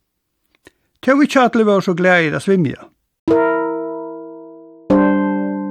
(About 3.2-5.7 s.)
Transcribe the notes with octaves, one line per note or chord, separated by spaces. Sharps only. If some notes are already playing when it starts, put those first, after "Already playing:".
E4 A#4
G3 D4 C5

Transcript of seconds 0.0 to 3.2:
Det var ikke alle var så glede i det svimja,